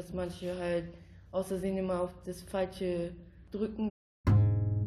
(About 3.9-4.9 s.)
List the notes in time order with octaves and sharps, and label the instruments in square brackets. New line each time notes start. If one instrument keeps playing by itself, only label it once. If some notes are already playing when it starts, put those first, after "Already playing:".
[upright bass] E1 G#2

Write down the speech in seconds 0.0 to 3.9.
dass manche halt außersehen immer auf das Falsche drücken,